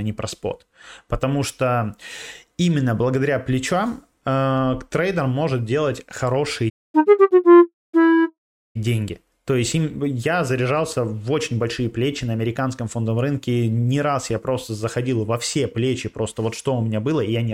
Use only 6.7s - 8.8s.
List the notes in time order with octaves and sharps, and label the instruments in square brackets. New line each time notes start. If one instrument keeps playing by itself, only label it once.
[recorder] D#4
G#4
G4
F#4
F4
E4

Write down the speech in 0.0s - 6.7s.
не про спот. Потому что именно благодаря плечам э, трейдер может делать хорошие